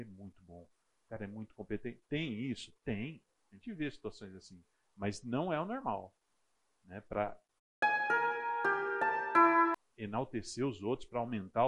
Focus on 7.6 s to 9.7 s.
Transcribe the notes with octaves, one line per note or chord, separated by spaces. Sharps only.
G#5
A#4
G4
A5
E4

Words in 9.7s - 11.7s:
enaltecer os outros, para aumentar